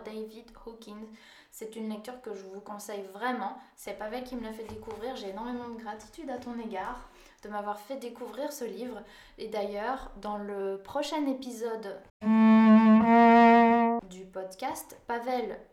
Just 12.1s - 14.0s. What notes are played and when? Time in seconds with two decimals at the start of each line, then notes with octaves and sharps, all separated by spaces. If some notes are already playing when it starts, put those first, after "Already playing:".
12.26 A3
13.05 A#3